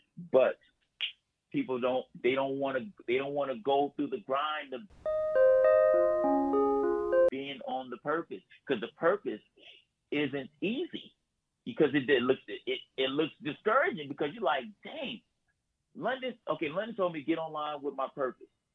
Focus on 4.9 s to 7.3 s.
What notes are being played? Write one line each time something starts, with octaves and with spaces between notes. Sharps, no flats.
D#5
C5
D#5
F4
C#4
G#4
F4
C5